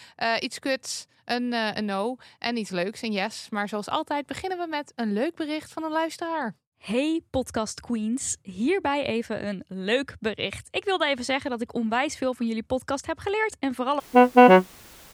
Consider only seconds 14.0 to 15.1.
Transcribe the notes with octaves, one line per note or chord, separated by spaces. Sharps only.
B3
B3
F#3